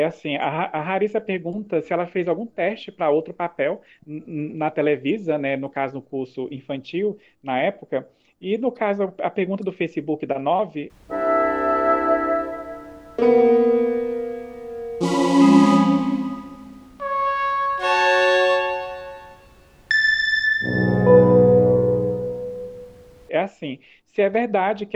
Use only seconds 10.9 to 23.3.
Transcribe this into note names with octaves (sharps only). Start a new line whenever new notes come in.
C2 D4 E4 E5
A#3 B3
F3 C#4 B5
G#3 C4 D#6
C#5
F#4 C#5 A5
A6
B1 G#2
B4